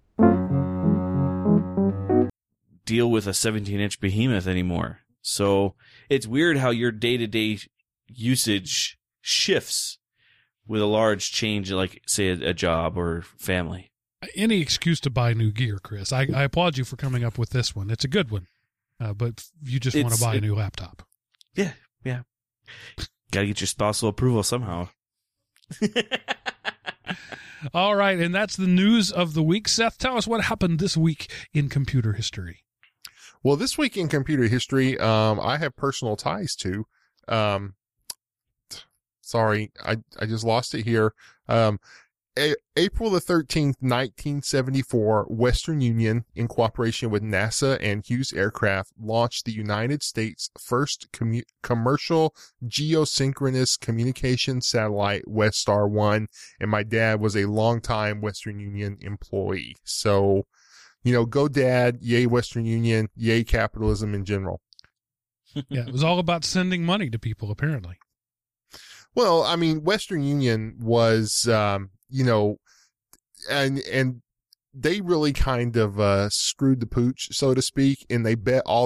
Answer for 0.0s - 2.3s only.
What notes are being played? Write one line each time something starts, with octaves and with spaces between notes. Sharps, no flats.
F#2 A3 C4 F4
F#2 C#3
E3 G#3
C#3
E3 G#3
G2 G3
B3 D#4 F#4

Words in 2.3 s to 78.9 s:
deal with a 17 inch behemoth anymore. So it's weird how your day to day usage shifts with a large change, like say a, a job or family. Any excuse to buy new gear, Chris. I, I applaud you for coming up with this one. It's a good one. Uh, but you just want to buy a new laptop. Yeah. Yeah. Gotta get your spousal approval somehow. All right, and that's the news of the week. Seth, tell us what happened this week in computer history. Well, this week in computer history, um, I have personal ties to, um, sorry, I, I just lost it here. Um, a- April the 13th, 1974, Western Union, in cooperation with NASA and Hughes Aircraft, launched the United States' first commu- commercial geosynchronous communication satellite, Westar 1, and my dad was a longtime Western Union employee. So, you know, go dad, yay Western Union, yay capitalism in general. Yeah, it was all about sending money to people, apparently. Well, I mean, Western Union was, um, you know, and, and they really kind of, uh, screwed the pooch, so to speak, and they bet all